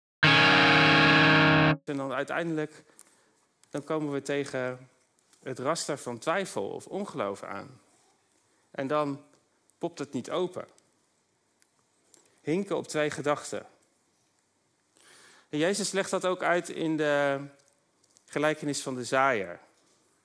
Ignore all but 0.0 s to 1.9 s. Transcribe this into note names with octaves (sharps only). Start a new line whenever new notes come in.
D#3 C#4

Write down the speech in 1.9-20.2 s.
En dan uiteindelijk dan komen we tegen het raster van twijfel of ongeloof aan. En dan popt het niet open. Hinken op twee gedachten. En Jezus legt dat ook uit in de gelijkenis van de zaaier.